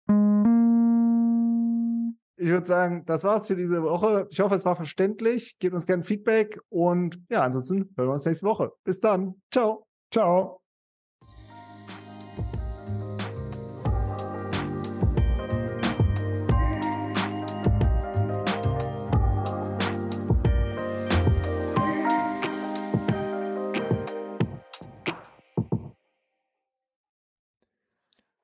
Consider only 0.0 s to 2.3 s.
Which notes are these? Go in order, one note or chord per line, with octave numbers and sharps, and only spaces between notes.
G#3
A#3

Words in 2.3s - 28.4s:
Ich würde sagen, das war's für diese Woche. Ich hoffe, es war verständlich. Gebt uns gerne Feedback und ja, ansonsten hören wir uns nächste Woche. Bis dann. Ciao. Ciao.